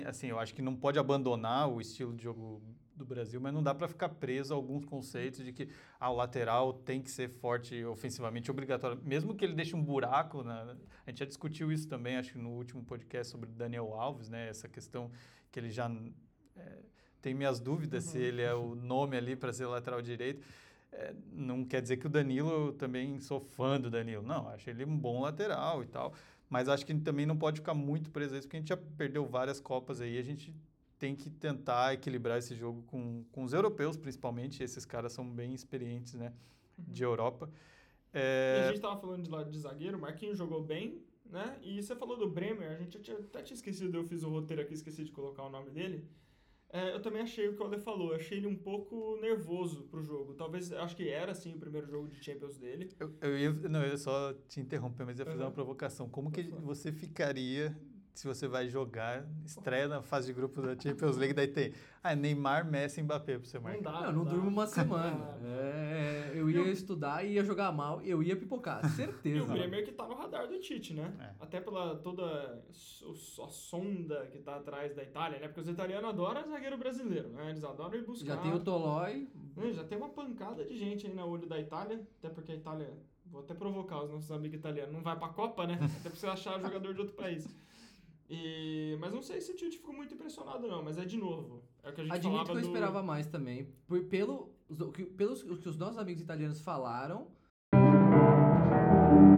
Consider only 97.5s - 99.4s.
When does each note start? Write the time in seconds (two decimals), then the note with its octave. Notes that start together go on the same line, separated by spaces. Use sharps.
97.73 C3 G3
97.86 D3
97.93 G3
97.99 E3
98.12 C2 D3
98.31 C2
98.51 E1 E3
98.71 E2
98.90 E1 G3
99.10 D3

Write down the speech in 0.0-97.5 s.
Assim, eu acho que não pode abandonar o estilo de jogo do Brasil, mas não dá pra ficar preso a alguns conceitos de que ah, o lateral tem que ser forte ofensivamente, obrigatório. Mesmo que ele deixe um buraco, na, a gente já discutiu isso também, acho que no último podcast sobre Daniel Alves, né? Essa questão que ele já é, tem minhas dúvidas se ele é o nome ali para ser lateral direito. É, não quer dizer que o Danilo, eu também sou fã do Danilo. Não, acho ele um bom lateral e tal. Mas acho que também não pode ficar muito preso a isso, porque a gente já perdeu várias Copas aí. A gente tem que tentar equilibrar esse jogo com, com os europeus, principalmente. Esses caras são bem experientes, né? De Europa. E a É, gente tava falando de lado de zagueiro, o Marquinhos jogou bem, né? E você falou do Bremer, a gente tinha, até tinha esquecido, eu fiz o roteiro aqui, esqueci de colocar o nome dele. É, eu também achei o que o Ale falou, achei ele um pouco nervoso pro jogo. Talvez, acho que era, assim, o primeiro jogo de Champions dele. eu, eu ia, não, eu ia só te interromper, mas ia fazer Uhum. uma provocação. Como que você ficaria se você vai jogar, estreia na fase de grupo da Champions League, daí tem ah, Neymar, Messi e Mbappé pra você Não marcar? dá. Não, eu não dá. durmo uma Não semana. É, eu ia estudar e ia jogar mal, eu ia pipocar, E o certeza. Bremer que tá no radar do Tite, né? É. Até pela toda a sonda que tá atrás da Itália, né? Porque os italianos adoram zagueiro brasileiro, né? Eles adoram ir buscar. Já tem o Tolói, Né, Já tem uma pancada de gente aí na olho da Itália, até porque a Itália, vou até provocar os nossos amigos italianos, não vai pra Copa, né? Até pra você achar jogador de outro país. E, mas não sei se o Tite ficou muito impressionado, não, mas é de novo. É o que a gente Admito que eu do... esperava mais também. Por- pelo, pelos o que os nossos amigos italianos falaram,